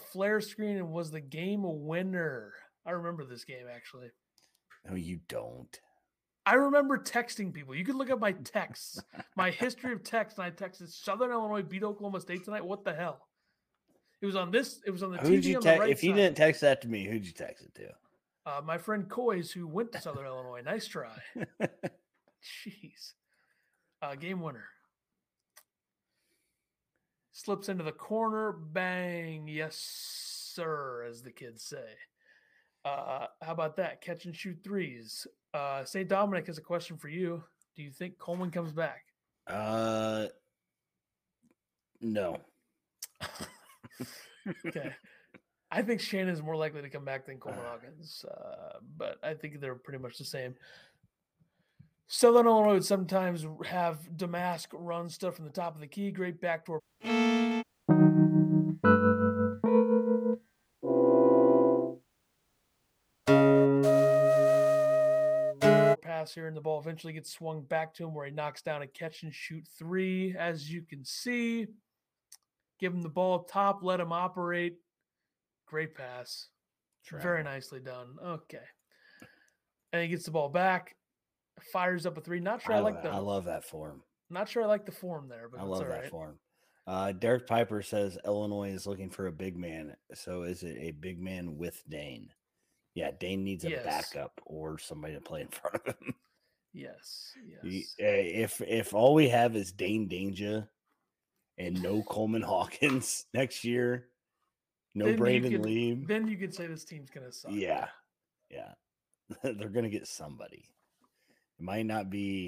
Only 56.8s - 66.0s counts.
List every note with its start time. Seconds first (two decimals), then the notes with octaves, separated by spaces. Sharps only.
57.03 A3 A#3 A4
57.89 D#3 F#3 D#4
58.84 G2 A3 B4 E6 F#6
59.64 A3 A#4 B4
60.84 C3 C#4 E4 F4 B4
63.27 C#3 D#5
63.84 D#5
65.62 D3 G#3 E5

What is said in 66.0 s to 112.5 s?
pass here, and the ball eventually gets swung back to him where he knocks down a catch and shoot three. As you can see, give him the ball top, let him operate. Great pass. Very nicely done. Okay. And he gets the ball back, fires up a three. Not sure I, I, like the I love that form. not sure I like the form there, but I love that right. form. Uh, Derek Piper says Illinois is looking for a big man. So is it a big man with Dain? Yeah, Dain needs a Yes. backup or somebody to play in front of him. Yes, yes. Uh, If if all we have is Dain Dainja and no Coleman Hawkins next year, no Then Brandon could- Lee, Then you could say this team's gonna suck. yeah, yeah, they're gonna get somebody. It might not be,